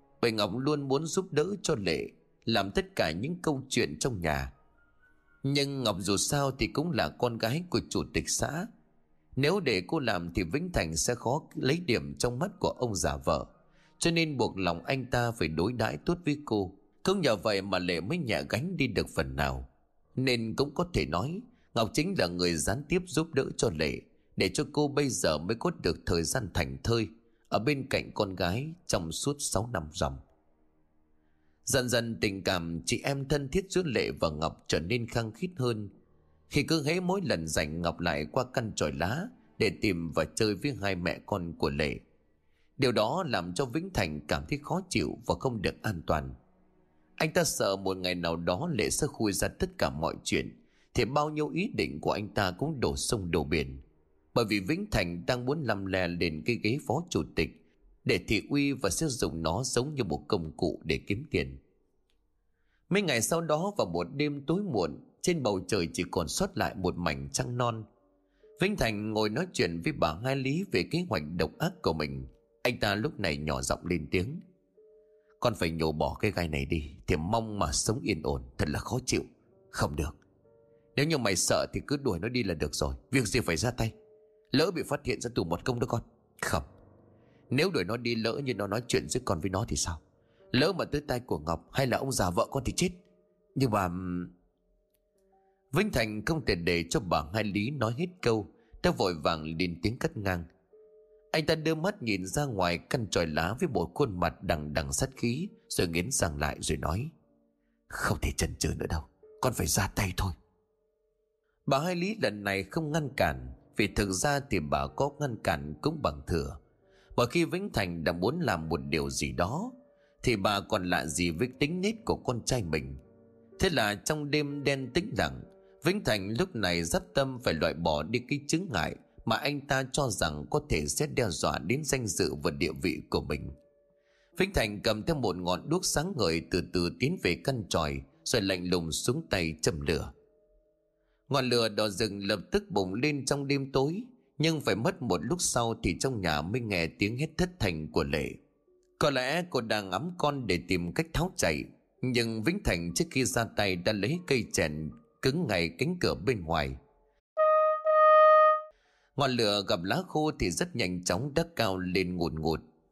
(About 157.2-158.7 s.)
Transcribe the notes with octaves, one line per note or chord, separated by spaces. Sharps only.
D#5
D#5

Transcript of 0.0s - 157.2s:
Bởi Ngọc luôn muốn giúp đỡ cho Lệ, Làm tất cả những câu chuyện trong nhà. Nhưng Ngọc dù sao thì cũng là con gái của chủ tịch xã. Nếu để cô làm thì Vĩnh Thành sẽ khó lấy điểm trong mắt của ông già vợ. Cho nên buộc lòng anh ta phải đối đãi tốt với cô Không nhờ vậy mà Lệ mới nhẹ gánh đi được phần nào Nên cũng có thể nói, Ngọc chính là người gián tiếp giúp đỡ cho Lệ, để cho cô bây giờ mới có được thời gian thành thơi ở bên cạnh con gái trong suốt 6 năm dòng. Dần dần tình cảm chị em thân thiết giữa Lệ và Ngọc trở nên khăng khít hơn. Khi cứ hễ mỗi lần rảnh Ngọc lại qua căn tròi lá để tìm và chơi với hai mẹ con của Lệ. Điều đó làm cho Vĩnh Thành cảm thấy khó chịu và không được an toàn. Anh ta sợ một ngày nào đó Lệ sẽ khui ra tất cả mọi chuyện, thì bao nhiêu ý định của anh ta cũng đổ sông đổ biển. Bởi vì Vĩnh Thành đang muốn làm lè lên cái ghế phó chủ tịch Để thị uy và sử dụng nó giống như một công cụ để kiếm tiền Mấy ngày sau đó vào một đêm tối muộn, Trên bầu trời chỉ còn sót lại một mảnh trăng non Vĩnh Thành ngồi nói chuyện với bà Hai Lý về kế hoạch độc ác của mình anh ta lúc này nhỏ giọng lên tiếng. Con phải nhổ bỏ cái gai này đi, Thì mong mà sống yên ổn, Thật là khó chịu. Không được. Nếu như mày sợ thì cứ đuổi nó đi là được rồi. Việc gì phải ra tay? Lỡ bị phát hiện ra tù một công đó con. Không. Nếu đuổi nó đi lỡ như nó nói chuyện với con với nó thì sao? Lỡ mà tới tay của Ngọc Hay là ông già vợ con thì chết. Nhưng mà Vinh Thành không thể để cho bà Hai Lý nói hết câu. Đã vội vàng lên tiếng cắt ngang. Anh ta đưa mắt nhìn ra ngoài căn tròi lá với bộ khuôn mặt đằng đằng sát khí, Rồi nghiến răng lại rồi nói, Không thể chần chừ nữa đâu, Con phải ra tay thôi. Bà Hai Lý lần này không ngăn cản, vì thực ra thì bà có ngăn cản cũng bằng thừa. Bởi khi Vĩnh Thành đã muốn làm một điều gì đó, Thì bà còn lạ gì với tính nết của con trai mình. Thế là trong đêm đen tĩnh lặng, Vĩnh Thành lúc này rất tâm phải loại bỏ đi cái chứng ngại mà anh ta cho rằng có thể sẽ đe dọa đến danh dự và địa vị của mình. Vĩnh Thành cầm theo một ngọn đuốc sáng ngời từ từ tiến về căn tròi, Rồi lạnh lùng xuống tay châm lửa. Ngọn lửa đỏ rừng lập tức bùng lên trong đêm tối, Nhưng phải mất một lúc sau Thì trong nhà mới nghe tiếng hét thất thành của Lệ. Có lẽ cô đang ấm con để tìm cách tháo chạy, Nhưng Vĩnh Thành trước khi ra tay đã lấy cây chèn Cứng ngay cánh cửa bên ngoài.